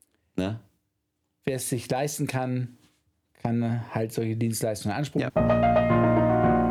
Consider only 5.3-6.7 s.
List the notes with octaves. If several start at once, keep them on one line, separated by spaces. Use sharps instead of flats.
A#1 A#2 D#5
D#5
F5
D#5
A#1 A#2 F4
D#4
D#4
F#4
A#1 A#2 F#4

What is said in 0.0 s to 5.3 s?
wer es sich leisten kann, kann halt solche Dienstleistungen in Anspruch Ja.